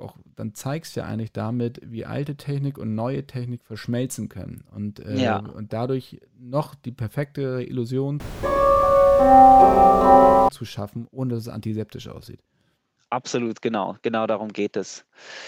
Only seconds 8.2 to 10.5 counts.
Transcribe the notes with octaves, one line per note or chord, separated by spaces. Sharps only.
C#5 D5 C#6
E6
F#5
C4
F#3 G3 A3 D6
C4 B5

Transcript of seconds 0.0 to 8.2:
auch dann zeigst ja eigentlich damit, wie alte Technik und neue Technik verschmelzen können und, äh, ja. und dadurch noch die perfekte Illusion